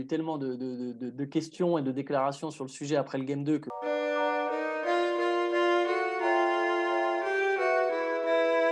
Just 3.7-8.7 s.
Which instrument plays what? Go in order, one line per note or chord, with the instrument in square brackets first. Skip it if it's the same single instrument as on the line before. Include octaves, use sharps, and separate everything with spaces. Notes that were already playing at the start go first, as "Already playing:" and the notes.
Already playing: [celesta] B4 D5 F#5 A#5 D6
[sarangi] D4 [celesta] B4
[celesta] D5 F#5 A#5 D6
[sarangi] D#4 [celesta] A#4
[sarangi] F4 [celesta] D5 F5
[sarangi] F4 [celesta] A#4
[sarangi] F4 [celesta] D5 F5
[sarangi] F#4 [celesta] A4
[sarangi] F4 [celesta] C#5 E5 G5 A#5
[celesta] A4
C#5 E5 G5 A#5
[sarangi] G4 [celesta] G#4
[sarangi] F#4 [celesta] B4 E5
[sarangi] E4 [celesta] G#4
[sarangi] E4 [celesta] B4 E5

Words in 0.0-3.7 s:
eu tellement de, questions et de déclarations sur le sujet après le Game 2 que,